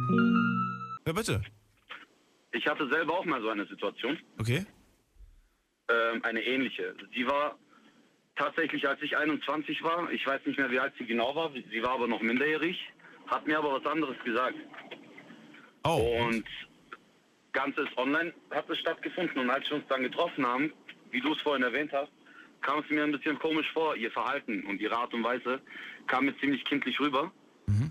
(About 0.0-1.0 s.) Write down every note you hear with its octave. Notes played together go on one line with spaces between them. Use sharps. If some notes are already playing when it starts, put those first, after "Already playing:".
Already playing: B2 D#6
F#3 A#3
F6
E6